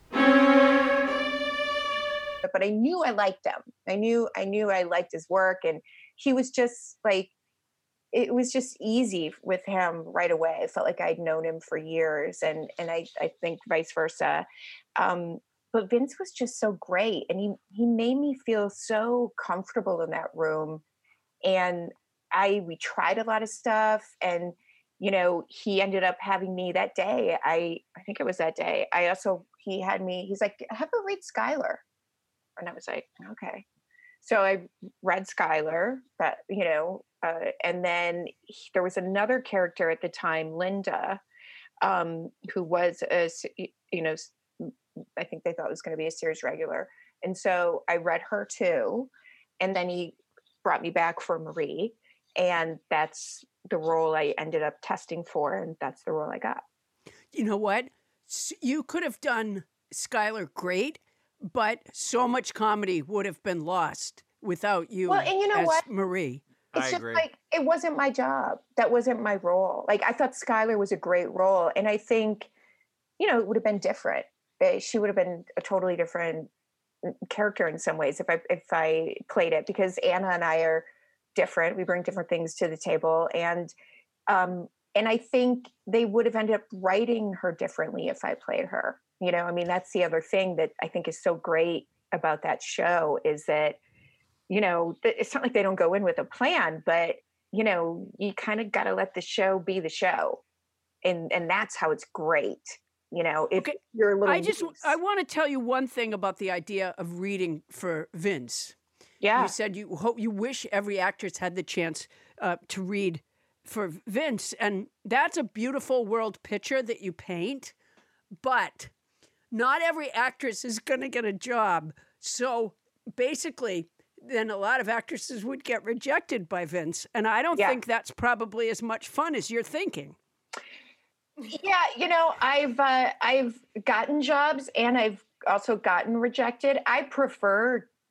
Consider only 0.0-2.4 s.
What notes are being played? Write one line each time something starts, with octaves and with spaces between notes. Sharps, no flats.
C4 C#4 C#5
D5